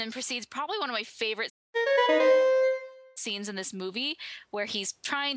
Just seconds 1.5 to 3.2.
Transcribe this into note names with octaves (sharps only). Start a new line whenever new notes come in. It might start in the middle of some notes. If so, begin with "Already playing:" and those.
A#4
C#5
B4
D#4
C5